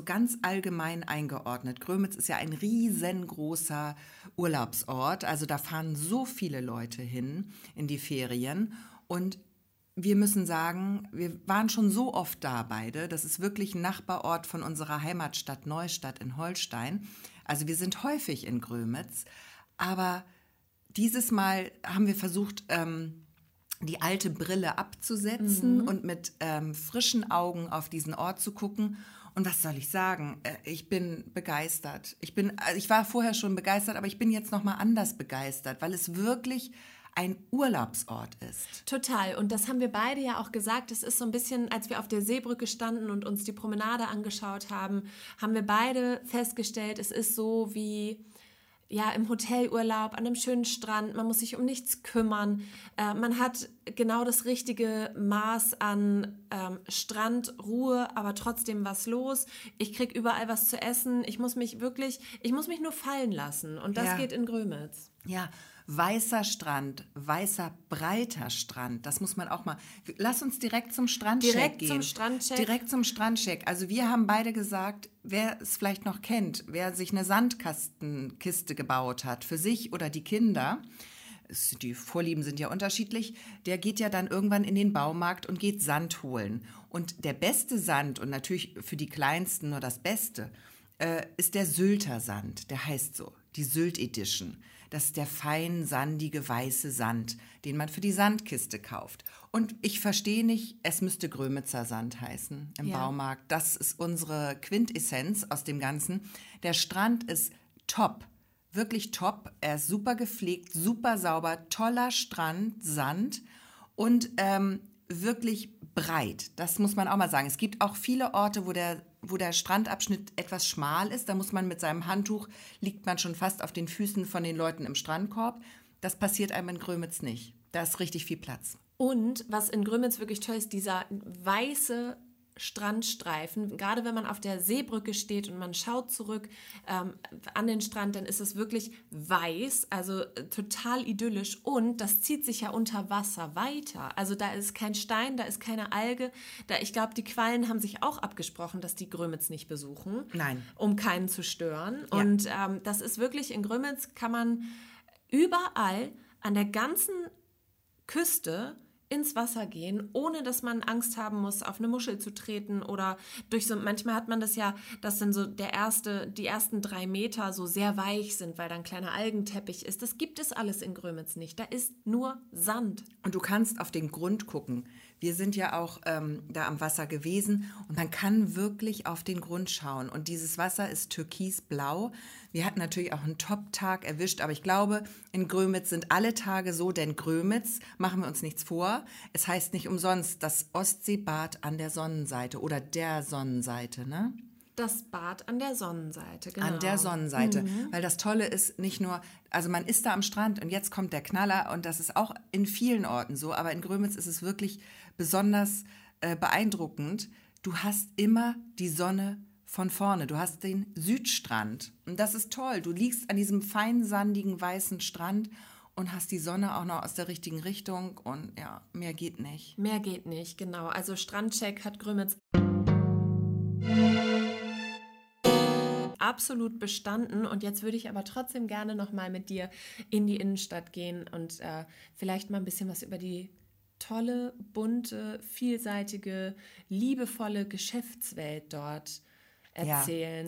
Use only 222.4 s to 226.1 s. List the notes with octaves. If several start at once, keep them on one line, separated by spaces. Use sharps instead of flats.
G2 F3
G#2 D#3 F#3
A3 B4 F5
A5
D#3 F#3 A#3 B3